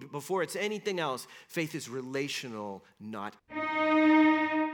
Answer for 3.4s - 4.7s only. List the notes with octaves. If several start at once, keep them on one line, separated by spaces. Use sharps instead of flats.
D#4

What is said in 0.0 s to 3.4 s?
before it's anything else, faith is relational, not